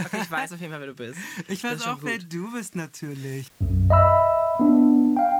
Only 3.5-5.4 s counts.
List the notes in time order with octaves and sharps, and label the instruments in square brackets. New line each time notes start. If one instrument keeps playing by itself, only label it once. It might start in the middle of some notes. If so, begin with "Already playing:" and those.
[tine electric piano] B1 F#2
D#5 E5 B5 E6
B3 D4
F5 G5